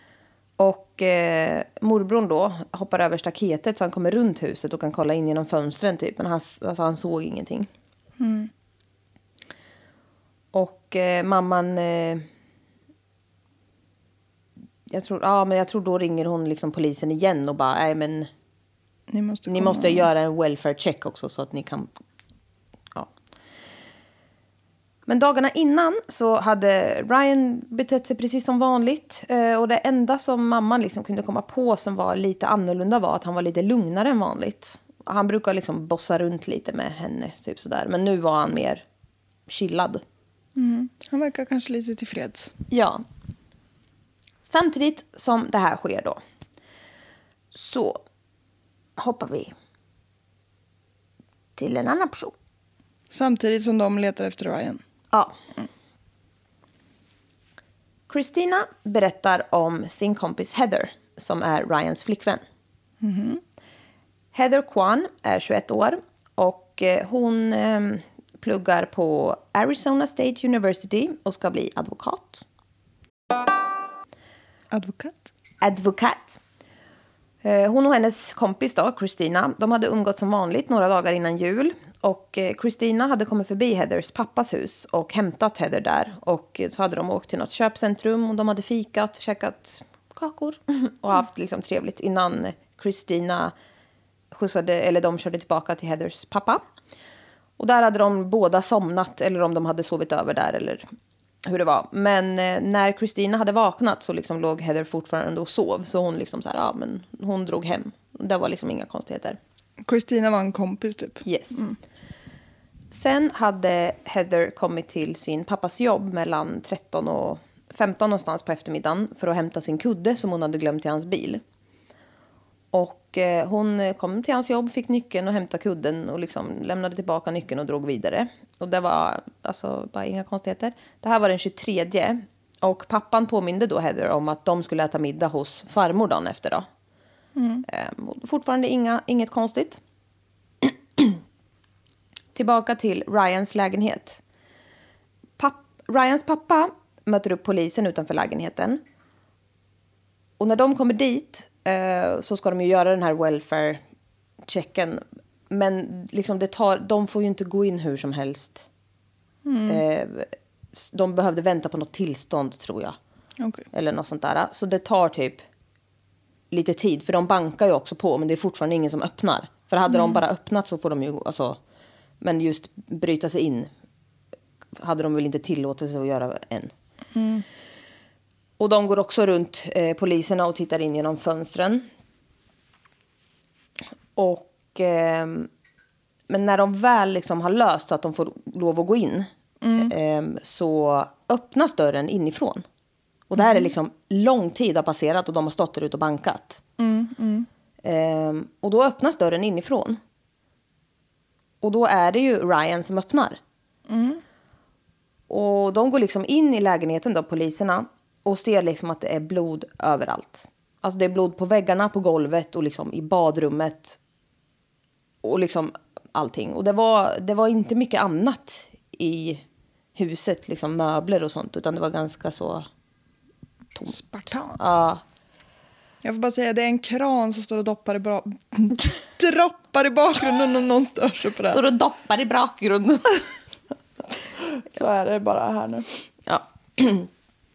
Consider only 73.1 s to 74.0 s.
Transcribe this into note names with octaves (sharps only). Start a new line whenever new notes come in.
B3
G4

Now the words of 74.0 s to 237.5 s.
Advokat. advokat. Eh, hon och hennes kompis då, Christina, de hade umgått som vanligt några dagar innan jul. Och eh, Christina hade kommit förbi Heathers pappas hus och hämtat Heather där. Och eh, så hade de åkt till något köpcentrum och de hade fikat, käkat kakor och haft liksom trevligt innan Christina skjutsade, eller de körde tillbaka till Heathers pappa. Och där hade de båda somnat, eller om de hade sovit över där, eller hur det var. Men eh, när Christina hade vaknat så liksom låg Heather fortfarande och sov. Så hon liksom så här, ja men hon drog hem. Det var liksom inga konstigheter. Christina var en kompis typ. Yes. Sen hade Heather kommit till sin pappas jobb mellan 13 och 15 någonstans på eftermiddagen för att hämta sin kudde som hon hade glömt i hans bil. Och eh, hon kom till hans jobb, fick nyckeln och hämtade kudden och liksom lämnade tillbaka nyckeln och drog vidare. Och det var alltså bara inga konstigheter. Det här var den 23 och pappan påminde då Heather om att de skulle äta middag hos farmor dagen efter då. Eh, fortfarande inga, inget konstigt. Tillbaka till Ryans lägenhet. Papp, Ryans pappa möter upp polisen utanför lägenheten. Och när de kommer dit eh, så ska de ju göra den här welfare-checken. Men liksom det tar, de får ju inte gå in hur som helst. Eh, de behövde vänta på något tillstånd tror jag. Okej. Eller något sånt där. Så det tar typ lite tid. För de bankar ju också på men det är fortfarande ingen som öppnar. För hade de bara öppnat så får de ju, alltså. Men just bryta sig in hade de väl inte tillåtelse att göra än. Och de går också runt eh, poliserna och tittar in genom fönstren. Och ehm, men när de väl liksom har löst så att de får lov att gå in ehm, så öppnas dörren inifrån. Och det här är liksom lång tid har passerat och de har stått där ute och bankat. Ehm, och då öppnas dörren inifrån. Och då är det ju Ryan som öppnar. Och de går liksom in i lägenheten då, poliserna. Och ser liksom att det är blod överallt. Alltså det är blod på väggarna, på golvet och liksom i badrummet. Och liksom allting. Och det var, det var inte mycket annat i huset, liksom möbler och sånt. Utan det var ganska så tomt. Spartanskt. Ja, Jag får bara säga, det är en kran som står och doppar i, bra... droppar i bakgrunden om någon stör sig på det. så du doppar i bakgrunden. Så är det bara här nu. Ja.